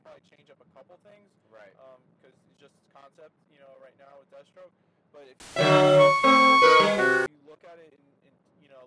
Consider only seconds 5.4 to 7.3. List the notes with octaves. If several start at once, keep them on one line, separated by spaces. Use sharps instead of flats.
D3 F#3 E5
C#6
A3 C4 C#6
D#4 A#4 B4
G3
C3 F#4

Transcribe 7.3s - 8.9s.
you look at it in, in you know a